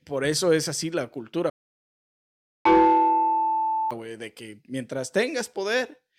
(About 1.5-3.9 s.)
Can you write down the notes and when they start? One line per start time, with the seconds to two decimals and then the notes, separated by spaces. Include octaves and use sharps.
2.65 E4 F#4 B4 A5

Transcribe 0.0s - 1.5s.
por eso es así la cultura,